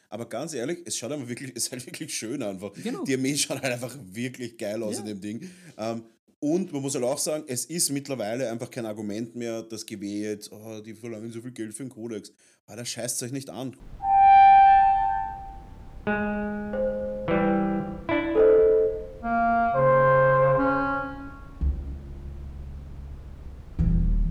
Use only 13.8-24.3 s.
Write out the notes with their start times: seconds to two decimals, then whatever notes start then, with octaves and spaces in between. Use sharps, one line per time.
14.02 G5 A5
16.07 G#3
16.73 C5
17.28 E3 G3
18.09 D4 E4
18.35 A4 C5 D#5
19.23 A#3
19.75 C#3 C5
20.58 C#4
21.61 C#2
23.79 D#1 E3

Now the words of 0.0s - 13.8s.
Aber ganz ehrlich, es schaut einfach wirklich, es ist halt wirklich schön einfach. Genau. Die Armee schaut halt einfach wirklich geil aus Ja. in dem Ding. Ähm, und man muss halt auch sagen, es ist mittlerweile einfach kein Argument mehr, das Gewehr jetzt, oh, die verlangen so viel Geld für einen Kodex. Alter, scheißt euch nicht an.